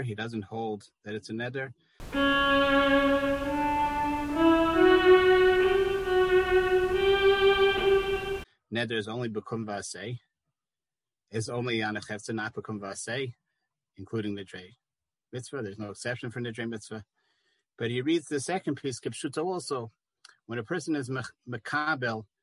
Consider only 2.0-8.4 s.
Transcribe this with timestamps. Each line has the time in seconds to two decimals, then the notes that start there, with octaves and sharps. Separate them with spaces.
2.14 C#4
3.45 D4
4.32 E4
4.76 F#4
5.63 G4
6.05 F#4
6.94 G4
7.80 G4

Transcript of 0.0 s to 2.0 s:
He doesn't hold that it's a neder.